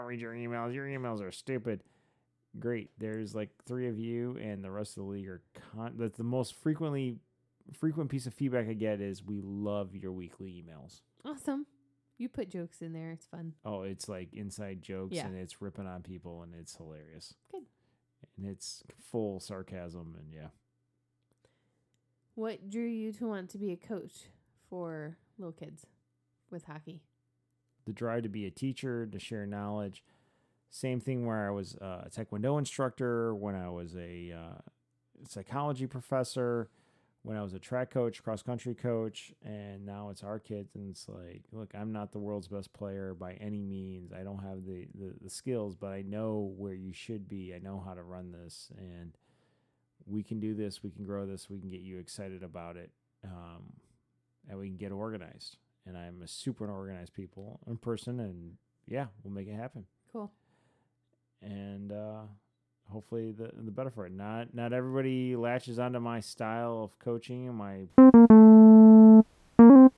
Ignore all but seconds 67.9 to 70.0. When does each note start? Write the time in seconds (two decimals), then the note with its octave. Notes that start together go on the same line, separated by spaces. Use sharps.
67.98 C4
68.14 A#3
68.30 A3
69.59 A#3
69.70 C#4
69.75 C4